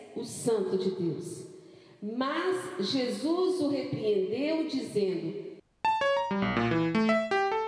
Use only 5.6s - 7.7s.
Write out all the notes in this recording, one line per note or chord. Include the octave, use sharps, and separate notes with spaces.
A5
C#5
A#5
G3
B1
A#2
E3
A3
E5
G4
A4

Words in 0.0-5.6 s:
o Santo de Deus. Mas Jesus o repreendeu, dizendo: